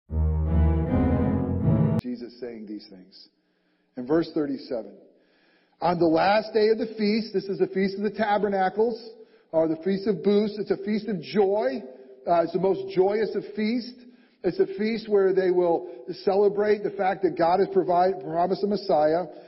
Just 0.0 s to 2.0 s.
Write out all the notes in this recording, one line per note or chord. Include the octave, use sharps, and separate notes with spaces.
D#2
D#2 E3
F1 D#2 C#3 G#3 B3 C4
F#2
D#2 A2 C#3 E3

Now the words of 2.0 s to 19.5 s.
Jesus saying these things. In verse 37, on the last day of the feast, this is the Feast of the Tabernacles, or the Feast of Booths. It's a feast of joy. Uh, it's the most joyous of feasts. It's a feast where they will celebrate the fact that God has provided, promised a Messiah.